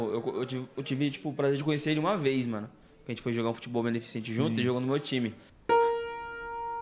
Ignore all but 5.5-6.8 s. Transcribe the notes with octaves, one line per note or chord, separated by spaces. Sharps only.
A#4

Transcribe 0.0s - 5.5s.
Eu, eu, tive, eu tive, tipo, o prazer de conhecer ele uma vez, mano. A gente foi jogar um futebol beneficente Sim. junto e jogou no meu time.